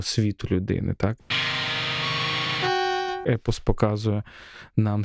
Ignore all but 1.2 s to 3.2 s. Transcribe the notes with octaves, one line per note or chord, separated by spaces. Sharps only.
C3 D#3
C#6
F#4 G5